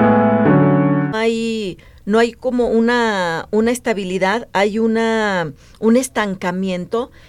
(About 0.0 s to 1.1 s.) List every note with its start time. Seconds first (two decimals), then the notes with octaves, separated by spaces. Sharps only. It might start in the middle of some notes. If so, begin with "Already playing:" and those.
Already playing: A2 G#3 B3 E4
0.45 D3 F#3 C#4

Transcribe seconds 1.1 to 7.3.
hay no hay como una, una estabilidad, hay una, un estancamiento